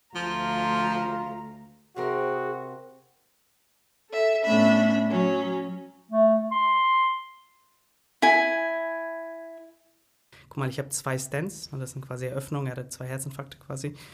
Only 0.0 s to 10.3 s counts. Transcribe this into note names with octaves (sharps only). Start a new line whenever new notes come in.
D2 F3 F4 A#5
C3 C4 F#4 G#4 A#4
A4 E5
A2 B3 C#4 D4 E5 B5
F#3 C#4
A3
C6
E4 G#5